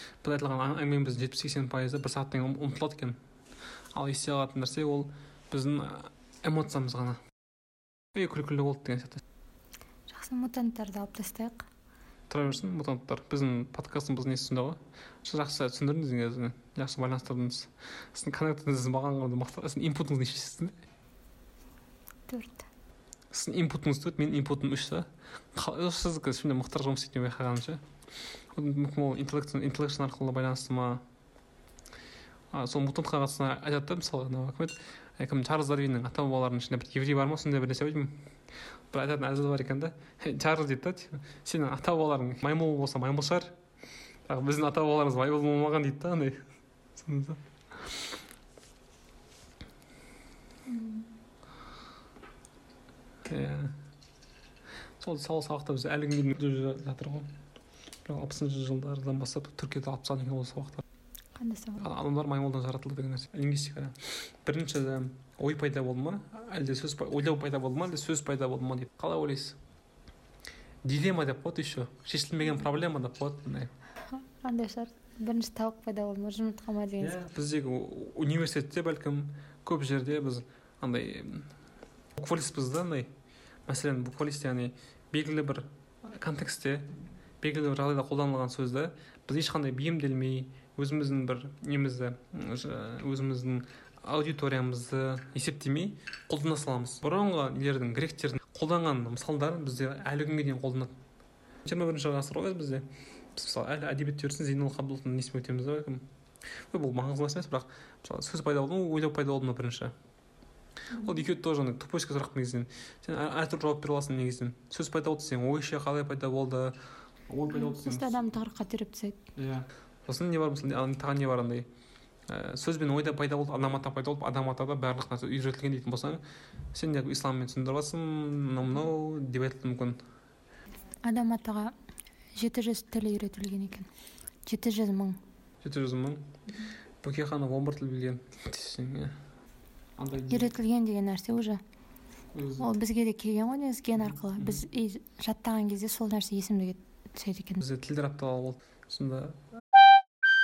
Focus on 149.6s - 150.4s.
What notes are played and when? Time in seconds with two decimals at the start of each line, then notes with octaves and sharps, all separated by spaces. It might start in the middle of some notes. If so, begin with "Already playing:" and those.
149.73 G5
150.23 G6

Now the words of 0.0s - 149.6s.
біз айтылған әңгімеміздің жетпіс сексен пайызы бір сағаттан кейін ұмытылады екен. Ал есте алатын нәрсе ол біздің эмоциямыз ғана. Ей күлкілі болды деген сияқты. Жақсы мутанттарды алып тастайық. Тұра берсін мутанттар. Біздің подкастымыздың несі сонда ғой? Жақсы түсіндірдіңіз негізі жақсы байланыстырдыңыз. Сіздің коннектіңіз маған сіздің инпутыңыз неше сіздің? Төрт. Сіздің инпутыңыз төрт менің инпутым үш та. Сіздікі сондай мықтырақ жұмыс істейтін байқағаным ше мүмкін ол интеллекшн арқылы байланысты ма? Сол мутантқа қатысты айтады да мысалы кім еді кім чарльз дарвиннің ата бабаларының ішінде бір еврей бар ма? Сондай бір нәрсе ау деймін бір айтатын әзіл бар екен да чарльз дейді да сенің ата бабаларың маймыл болса маймыл шығар. Бірақ біздің ата бабаларымыз маймыл болмаған дейді да андай. Иә сол сол сабақта біз әлі күнге жатыр ғой. Алпысыншы жылдардан бастап түркияда алып тастаған екен ол сабақтар қандай сабақ адамдар маймылдан жаратылды деген нәрсе. Лингвистикада бірінші ой пайда болды ма әлде сөз ойлау пайда болды ма әлде сөз пайда болды ма дейді қалай ойлайсыз? Дилемма деп қояды еще. Шешілмеген проблема деп қояды. Мындай андай шығар? Бірінші тауық пайда болды ма жұмыртқа ма деген иә біздегі университетте бәлкім көп жерде біз андай буквалистпіз да андай. Мәселен буквалист яғни белгілі бір контекстте белгілі бір жағдайда қолданылған сөзді біз ешқандай бейімделмей өзіміздің бір немізді өзіміздің аудиториямызды есептемей қолдана саламыз. Бұрынғы нелердің гректердің қолданған мысалдарын бізде әлі күнге дейін қолданады жиырма бірінші ғасыр ғой бізде. Біз мысалы әлі әдебиет теориясын зейнолла қабдоловтың несімен өтеміз да бәлкім бұл маңызды нәрсе емес бірақ мысалы сөз пайда болды ма ойлау пайда болды ма бірінші? Ол екеуі тоже андай тупойский сұрақ негізінен. Сен әртүрлі жауап бере аласың негізінен. Сөз пайда болды десең ой ше қалай пайда болды ой пайда болды сосын адам тығырыққа тіреп тастайды иә. Сосын не бар мысалы тағы не бар андай? Ә, сөзбен ойда пайда болды адам ата пайда болып адам атада барлық нәрсе үйретілген дейтін болсаң сен неғып исламмен түсіндіріп жатрсың мынау мынау деп айтылуы мүмкін. Адам атаға жеті жүз тіл үйретілген екен. Жеті жүз мың. Жеті жүз мың. Бөкейханов он бір тіл білген. Десең иә. Үйретілген деген нәрсе уже. Ол бізге де келген ғой негізі ген арқылы. Біз жаттаған кезде сол нәрсе есімізге түседі екен. Бізде тілдер апталы болды сонда